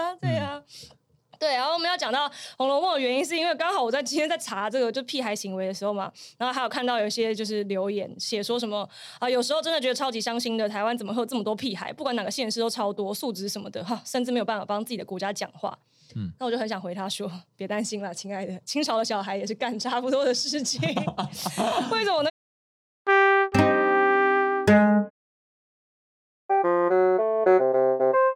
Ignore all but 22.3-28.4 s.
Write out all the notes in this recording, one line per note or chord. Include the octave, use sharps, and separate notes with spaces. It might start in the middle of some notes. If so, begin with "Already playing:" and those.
G4
C4 D#4 G4
G#3
G4
F3
F#3
A3
F#3
C3
C3
C3
C5